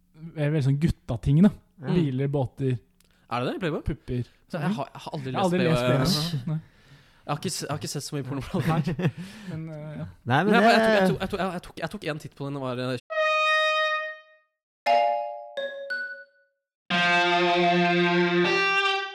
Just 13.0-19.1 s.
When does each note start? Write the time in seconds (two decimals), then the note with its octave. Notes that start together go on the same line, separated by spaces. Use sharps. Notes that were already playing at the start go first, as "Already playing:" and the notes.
13.13 D#5
14.86 D5 F5 G#5 F7
15.57 C#5
15.90 F#6
16.91 F3
18.45 G4